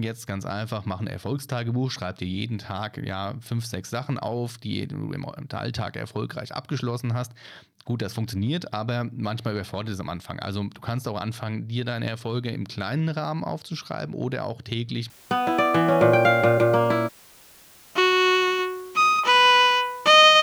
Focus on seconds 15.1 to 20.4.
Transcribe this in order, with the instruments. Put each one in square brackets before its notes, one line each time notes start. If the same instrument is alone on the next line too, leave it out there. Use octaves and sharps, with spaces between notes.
[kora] B3
E4
D5
E3
C#4
A#2
G5
F5
A#2
A#2
A#3
E4
[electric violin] F#4
D#6
B4
D#5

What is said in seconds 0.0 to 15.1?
jetzt ganz einfach, mach ein Erfolgstagebuch, schreib dir jeden Tag ja fünf, sechs Sachen auf, die du im Alltag erfolgreich abgeschlossen hast. Gut, das funktioniert, aber manchmal überfordert es am Anfang. Also du kannst auch anfangen, dir deine Erfolge im kleinen Rahmen aufzuschreiben oder auch täglich